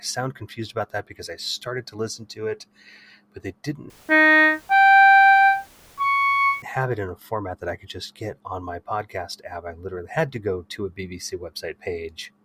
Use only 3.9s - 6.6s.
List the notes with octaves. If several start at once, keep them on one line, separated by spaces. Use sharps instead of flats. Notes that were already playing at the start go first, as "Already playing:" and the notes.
D#4
G5
C#6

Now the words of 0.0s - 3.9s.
sound confused about that because i started to listen to it but they didn't